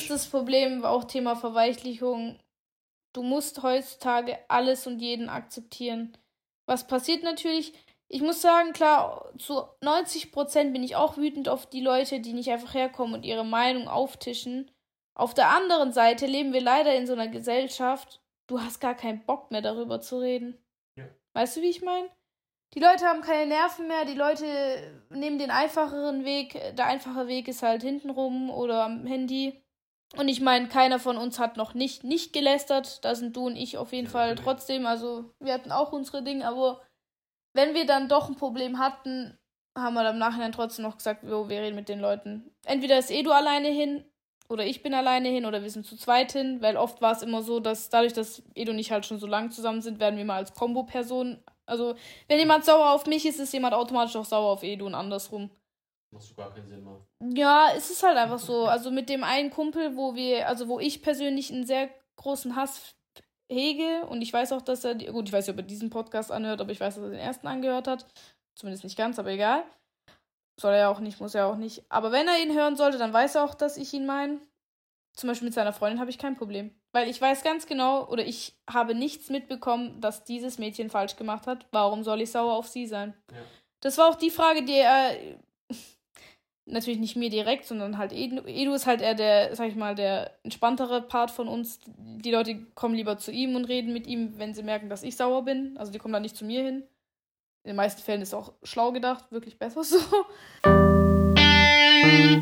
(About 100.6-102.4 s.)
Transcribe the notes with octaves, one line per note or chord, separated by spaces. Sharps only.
E2 G3 D5
D4
D#3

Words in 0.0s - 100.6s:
ist das Problem, auch Thema Verweichlichung. Du musst heutzutage alles und jeden akzeptieren. Was passiert natürlich? Ich muss sagen, klar, zu 90% bin ich auch wütend auf die Leute, die nicht einfach herkommen und ihre Meinung auftischen. Auf der anderen Seite leben wir leider in so einer Gesellschaft, du hast gar keinen Bock mehr darüber zu reden. Ja. Weißt du, wie ich meine? Die Leute haben keine Nerven mehr, die Leute nehmen den einfacheren Weg. Der einfache Weg ist halt hintenrum oder am Handy. Und ich meine, keiner von uns hat noch nicht nicht gelästert. Da sind du und ich auf jeden Ja, Fall trotzdem. Also wir hatten auch unsere Dinge, aber wenn wir dann doch ein Problem hatten, haben wir dann im Nachhinein trotzdem noch gesagt, jo, wir reden mit den Leuten. Entweder ist Edu alleine hin oder ich bin alleine hin oder wir sind zu zweit hin, weil oft war es immer so, dass dadurch, dass Edu und ich halt schon so lange zusammen sind, werden wir mal als Kombo-Person. Also, wenn jemand sauer auf mich ist, ist jemand automatisch auch sauer auf Edu und andersrum. Macht gar keinen Sinn mehr. Ja, es ist halt einfach so. Also mit dem einen Kumpel, wo wir, also wo ich persönlich einen sehr großen Hass hege und ich weiß auch, dass er, gut, ich weiß nicht, ob er diesen Podcast anhört, aber ich weiß, dass er den ersten angehört hat. Zumindest nicht ganz, aber egal. Soll er ja auch nicht, muss er auch nicht. Aber wenn er ihn hören sollte, dann weiß er auch, dass ich ihn meine. Zum Beispiel mit seiner Freundin habe ich kein Problem. Weil ich weiß ganz genau, oder ich habe nichts mitbekommen, dass dieses Mädchen falsch gemacht hat. Warum soll ich sauer auf sie sein? Ja. Das war auch die Frage, die er natürlich nicht mir direkt, sondern halt Edu. Edu ist halt eher der, sag ich mal, der entspanntere Part von uns. Die Leute kommen lieber zu ihm und reden mit ihm, wenn sie merken, dass ich sauer bin. Also die kommen dann nicht zu mir hin. In den meisten Fällen ist auch schlau gedacht, wirklich besser so.